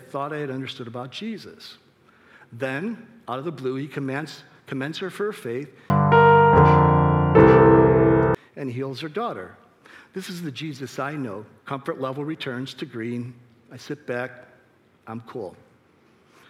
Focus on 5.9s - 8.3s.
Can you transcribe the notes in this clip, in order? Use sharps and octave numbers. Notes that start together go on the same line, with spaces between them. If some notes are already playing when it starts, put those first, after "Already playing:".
Already playing: G2 D3
A#4
F2 D3
C2 C3 E3 A4